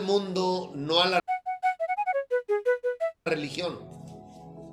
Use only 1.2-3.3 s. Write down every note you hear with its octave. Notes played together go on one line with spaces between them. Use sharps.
F#5
F#5
F#5
E5
F#5
G#5
F#5
C#5
B4
G#4
B4
B4
E5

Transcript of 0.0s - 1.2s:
mundo, no a la